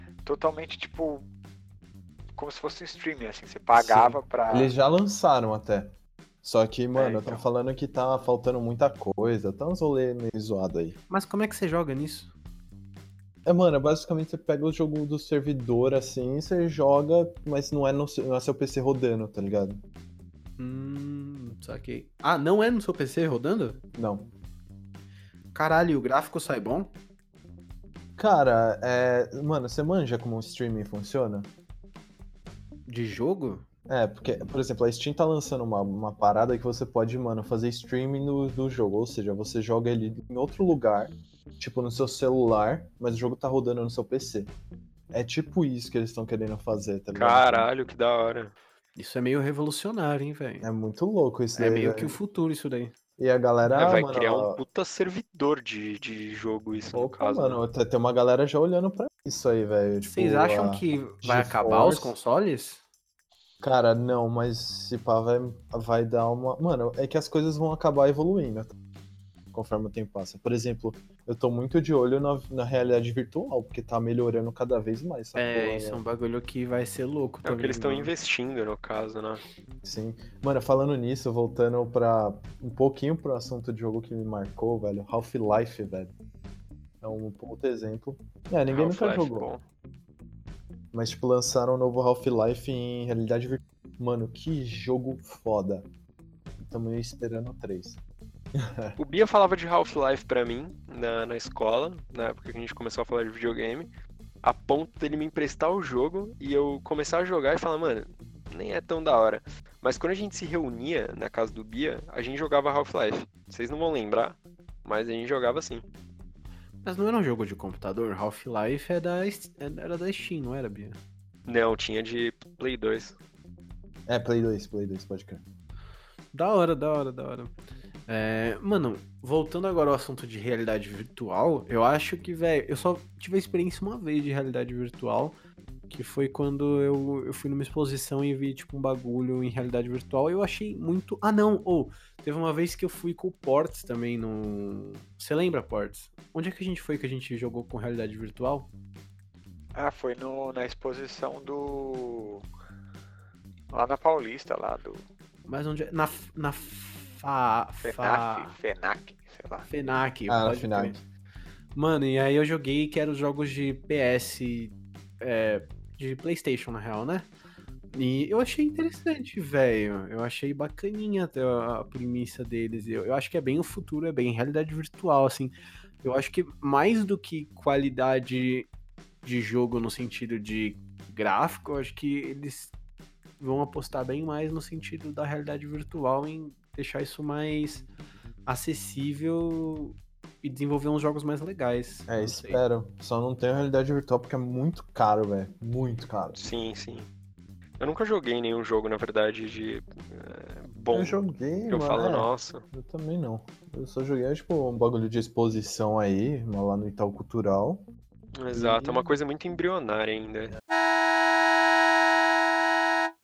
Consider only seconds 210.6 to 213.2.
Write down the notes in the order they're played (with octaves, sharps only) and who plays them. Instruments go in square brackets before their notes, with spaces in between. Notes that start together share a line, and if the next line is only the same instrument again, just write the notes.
[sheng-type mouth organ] E4 F#5 G#5 A#5